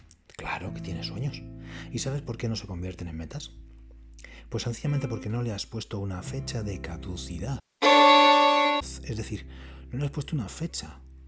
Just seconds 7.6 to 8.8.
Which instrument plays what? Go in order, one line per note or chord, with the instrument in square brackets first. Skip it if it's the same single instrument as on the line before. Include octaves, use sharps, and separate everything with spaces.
[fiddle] D4 C#5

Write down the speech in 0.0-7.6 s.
Claro que tienes sueños. ¿Y sabes por qué no se convierten en metas? Pues sencillamente porque no le has puesto una fecha de caducidad.